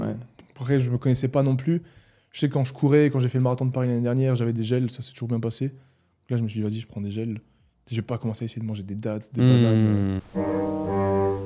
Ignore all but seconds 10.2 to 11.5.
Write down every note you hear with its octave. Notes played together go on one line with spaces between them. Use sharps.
G2 D#3
G2 G3